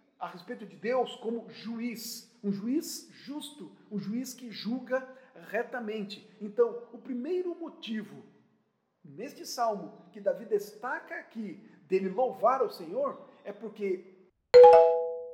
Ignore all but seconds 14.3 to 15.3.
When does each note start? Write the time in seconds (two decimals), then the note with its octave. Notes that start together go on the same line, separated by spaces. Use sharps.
14.54 B4
14.63 G#5
14.73 E5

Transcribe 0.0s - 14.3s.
a respeito de Deus como juiz, um juiz justo, um juiz que julga retamente. Então, o primeiro motivo neste salmo que Davi destaca aqui dele louvar ao Senhor é porque